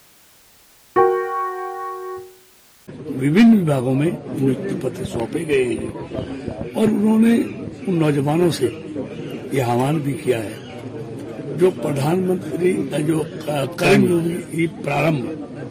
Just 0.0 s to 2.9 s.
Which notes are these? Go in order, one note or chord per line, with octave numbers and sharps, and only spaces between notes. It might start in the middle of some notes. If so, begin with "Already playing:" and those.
F#4 A#4 G5